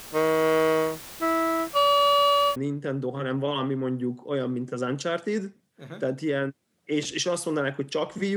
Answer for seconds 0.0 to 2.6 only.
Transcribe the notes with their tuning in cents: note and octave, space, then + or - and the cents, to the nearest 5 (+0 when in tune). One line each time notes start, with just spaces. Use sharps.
D#3 +35
E4 -10
D5 -45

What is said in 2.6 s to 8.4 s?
Nintendo, hanem valami mondjuk olyan, mint az Uncharted, uh-huh. tehát ilyen, és, és azt mondanák, hogy csak Wii